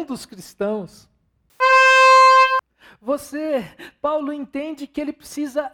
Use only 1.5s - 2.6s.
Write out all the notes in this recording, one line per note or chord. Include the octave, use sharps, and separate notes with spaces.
C5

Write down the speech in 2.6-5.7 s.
Você, Paulo entende que ele precisa